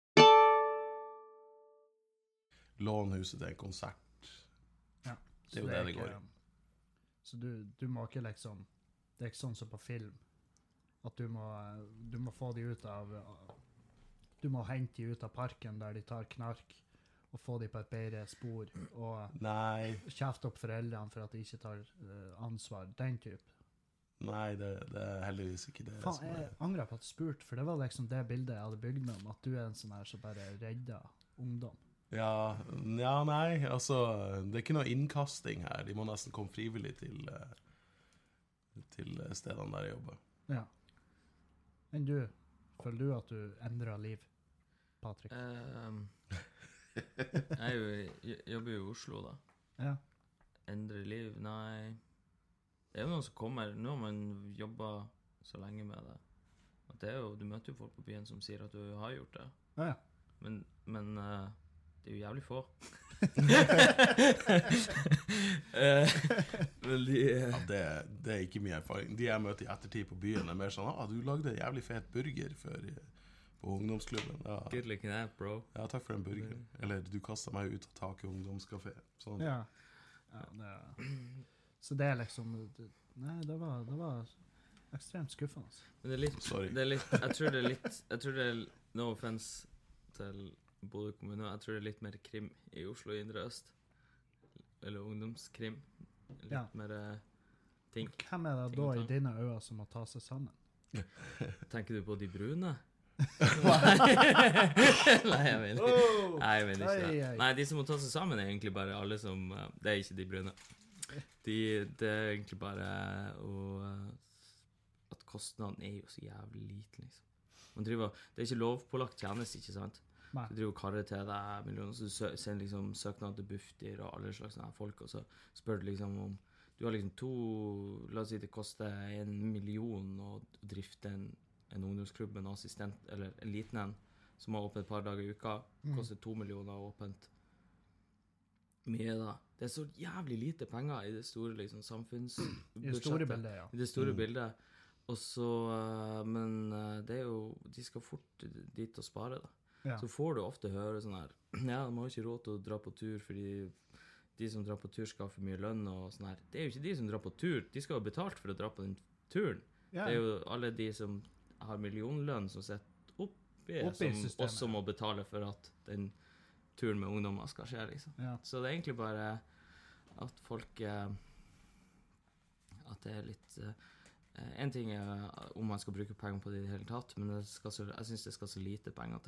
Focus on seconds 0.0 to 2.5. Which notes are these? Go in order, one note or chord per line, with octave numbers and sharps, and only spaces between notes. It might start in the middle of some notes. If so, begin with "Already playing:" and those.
A4 D5 A5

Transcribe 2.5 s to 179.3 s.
låne huset til en konsert? Ja. Det er jo det det går i. Så du, du må ikke liksom Det er ikke sånn som på film. At du må, du må få de ut av Du må hente de ut av parken der de tar knark, og få de på et bedre spor. Og Nei. kjefte opp foreldrene for at de ikke tar eh, ansvar. Den type. Nei, det, det er heldigvis ikke det. Faen, som er jeg angrer på at jeg spurte, for det var liksom det bildet jeg hadde bygd meg om, at du er en sånn her som bare redder ungdom. Ja, ja, nei, altså Det er ikke noe innkasting her. De må nesten komme frivillig til, eh, til stedene der jeg jobber. Ja. Men du, føler du at du endrer liv, Patrick? Ehm, jeg jo, jobber jo i Oslo, da. Ja. Endre liv? Nei. Det er jo noen som kommer. Nå har man jobba så lenge med det. At det er jo, du møter jo folk på byen som sier at du har gjort det. Ja, ja. Men, men uh, det er jo jævlig få. Eh, de Ja, det, det er ikke min erfaring. De jeg møter i ettertid på byen, er mer sånn ah, 'Du lagde en jævlig fet burger før på ungdomsklubben.' Ja, Good looking out, bro. ja takk for den burgeren. Eller 'Du kasta meg ut av taket i ungdomskafé'. Sånn. ja. ja det, så det er liksom Nei, det var, det var ekstremt skuffende. Men det er litt, Sorry. det er litt Jeg tror det er litt Jeg tror det er No offense til Bodø kommune, jeg tror det er litt mer krim i Oslo indre øst. Eller ungdomskrim. Litt Ja. mer eh, ting. Hvem er det Ting da i dine øyne som må ta seg sammen? Tenker du på de brune? Nei, jeg mener ikke Nei, jeg mener ikke det. Nei, de som må ta seg sammen, er egentlig bare alle som eh, Det er ikke de brune. De, det er egentlig bare å At kostnaden er jo så jævlig liten, liksom. Man driver, det er ikke lovpålagt tjeneste, ikke sant? Nei. Du driver og karrer til deg millioner, så du sender liksom søknad til Bufdir og alle slags folk, og så spør du liksom om Du har liksom to La oss si det koster en million å drifte en, en ungdomsklubb med en assistent, eller en liten en, som har åpent et par dager i uka. Mm. Koster to millioner åpent. Mye, da. Det er så jævlig lite penger i det store liksom, I det store bildet, ja. I det store Mm. bildet. Og så eh, Men eh, det er jo De skal fort dit og spare, da. Ja. Så får du ofte høre sånn her Ja, de har ikke råd til å dra på tur fordi de som drar på tur, skal ha for mye lønn og sånn her. Det er jo ikke de som drar på tur. De skal ha betalt for å dra på den turen. ja. Det er jo alle de som har millionlønn, som sitter oppi, Oppi som også må betale for at den turen med ungdommer skal skje, liksom. ja. Så det er egentlig bare at folk eh, At det er litt eh, En ting er om man skal bruke penger på det i det hele tatt, men det skal så, jeg syns det skal så lite penger